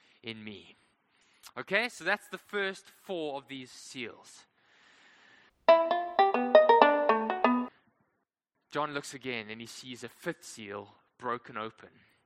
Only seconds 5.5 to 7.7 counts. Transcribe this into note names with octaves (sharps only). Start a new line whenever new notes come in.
E4
F4
G4
B3
D#5
A#4
D4
A3
F#4
B3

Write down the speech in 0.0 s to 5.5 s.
in me. Okay, so that's the first four of these seals.